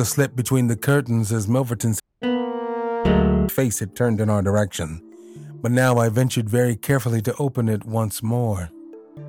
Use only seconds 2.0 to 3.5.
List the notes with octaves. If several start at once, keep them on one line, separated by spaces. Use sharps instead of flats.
A#3 B3
D2 F#3 G#3 A3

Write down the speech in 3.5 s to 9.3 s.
face had turned in our direction but now I ventured very carefully to open it once more.